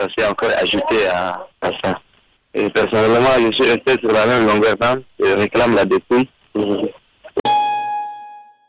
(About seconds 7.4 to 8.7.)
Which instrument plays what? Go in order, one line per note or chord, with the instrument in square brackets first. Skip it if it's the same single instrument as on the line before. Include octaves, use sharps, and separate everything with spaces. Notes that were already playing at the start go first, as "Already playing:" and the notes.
[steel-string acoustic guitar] G#5